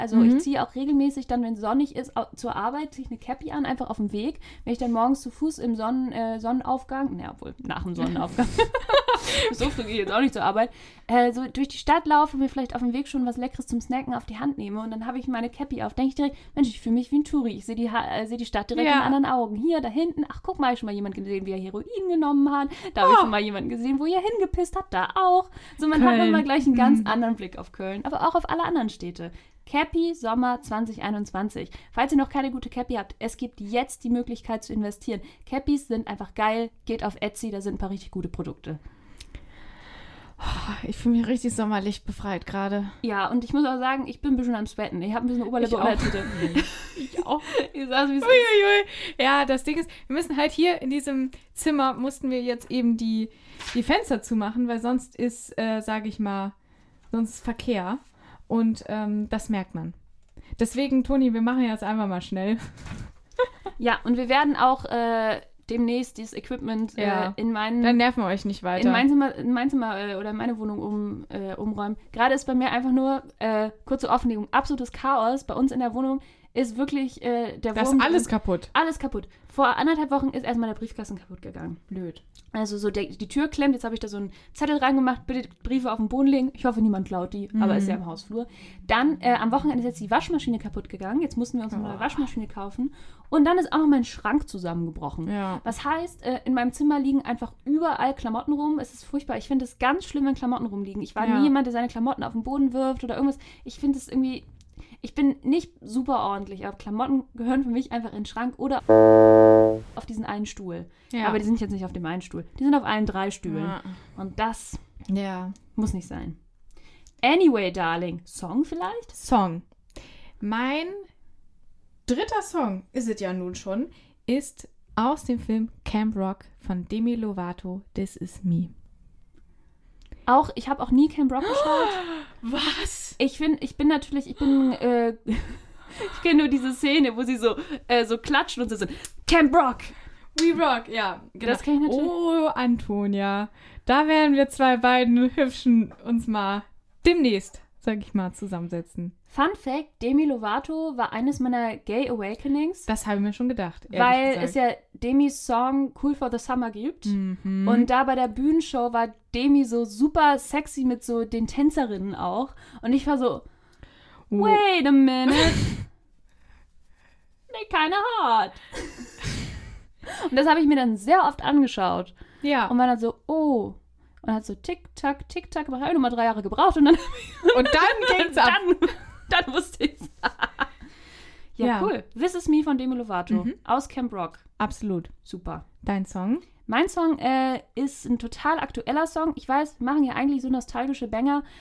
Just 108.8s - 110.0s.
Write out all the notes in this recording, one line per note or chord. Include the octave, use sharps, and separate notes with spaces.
A2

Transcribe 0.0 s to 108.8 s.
Also Mhm. ich ziehe auch regelmäßig dann, wenn es sonnig ist, zur Arbeit, ziehe ich eine Cappy an, einfach auf dem Weg. Wenn ich dann morgens zu Fuß im Sonnen, äh, Sonnenaufgang, naja, obwohl nach dem Sonnenaufgang, so früh gehe ich jetzt auch nicht zur Arbeit, äh, so durch die Stadt laufe, mir vielleicht auf dem Weg schon was Leckeres zum Snacken auf die Hand nehme und dann habe ich meine Cappy auf. Denke ich direkt, Mensch, ich fühle mich wie ein Touri. Ich sehe die, äh, sehe die Stadt direkt Ja. in anderen Augen. Hier, da hinten, ach guck mal, habe ich schon mal jemanden gesehen, wie er Heroin genommen hat. Da habe ich Oh. schon mal jemanden gesehen, wo er hingepisst hat, da auch. So, man hat Köln. nochmal gleich einen ganz Mhm. anderen Blick auf Köln, aber auch auf alle anderen Städte. Cappy Sommer 2021. Falls ihr noch keine gute Cappy habt, es gibt jetzt die Möglichkeit zu investieren. Cappies sind einfach geil. Geht auf Etsy, da sind ein paar richtig gute Produkte. Ich fühle mich richtig sommerlich befreit gerade. Ja, und ich muss auch sagen, ich bin ein bisschen am Sweaten. Ich habe ein bisschen Oberlippe Ich auch. Untertitel. Ich auch. ich sag's, wie. Uiuiui. Ja, das Ding ist, wir müssen halt hier in diesem Zimmer, mussten wir jetzt eben die, die Fenster zumachen, weil sonst ist, äh, sage ich mal, sonst ist Verkehr. Und ähm, das merkt man. Deswegen, Toni, wir machen jetzt einfach mal schnell. Ja, und wir werden auch äh, demnächst dieses Equipment Ja. äh, in meinen Dann nerven wir euch nicht weiter. in mein Zimmer, in mein Zimmer äh, oder in meine Wohnung um, äh, umräumen. Gerade ist bei mir einfach nur, äh, kurze Offenlegung, absolutes Chaos. Bei uns in der Wohnung ist wirklich äh, der Da ist Wurm alles drin. kaputt. alles kaputt. Vor anderthalb Wochen ist erstmal der Briefkasten kaputt gegangen. Blöd. Also so der, die Tür klemmt, jetzt habe ich da so einen Zettel reingemacht, bitte Briefe auf den Boden legen. Ich hoffe, niemand klaut die, aber ist ja im Hausflur. Dann äh, am Wochenende ist jetzt die Waschmaschine kaputt gegangen. Jetzt mussten wir uns eine neue Waschmaschine kaufen. Und dann ist auch noch mein Schrank zusammengebrochen. Ja. Was heißt, äh, in meinem Zimmer liegen einfach überall Klamotten rum. Es ist furchtbar. Ich finde es ganz schlimm, wenn Klamotten rumliegen. Ich war Ja. nie jemand, der seine Klamotten auf den Boden wirft oder irgendwas. Ich finde es irgendwie. Ich bin nicht super ordentlich, aber Klamotten gehören für mich einfach in den Schrank oder